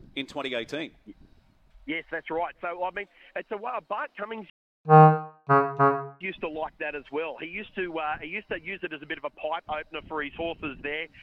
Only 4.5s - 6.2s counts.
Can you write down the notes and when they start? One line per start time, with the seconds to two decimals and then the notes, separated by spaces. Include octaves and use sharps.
4.88 D#3
5.49 C#3
5.79 C#3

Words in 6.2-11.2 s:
used to like that as well. He used to uh, he used to use it as a bit of a pipe opener for his horses there,